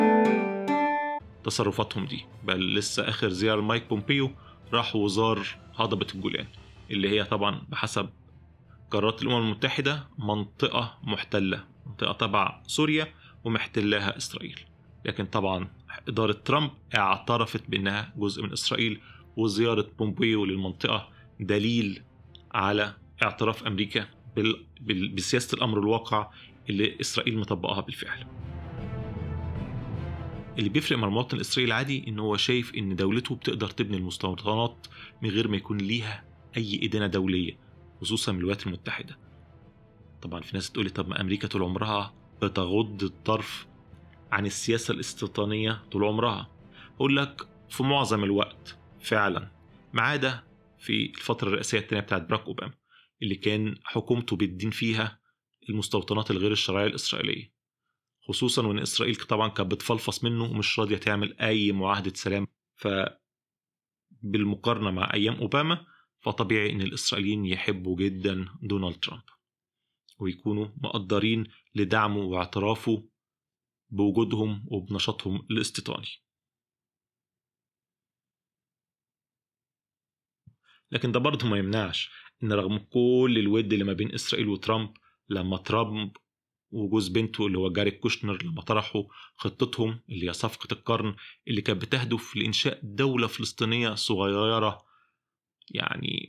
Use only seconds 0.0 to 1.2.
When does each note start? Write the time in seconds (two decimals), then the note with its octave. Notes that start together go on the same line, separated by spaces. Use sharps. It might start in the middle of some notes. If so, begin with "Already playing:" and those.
Already playing: A3 B3 D4
0.25 G3
0.68 D4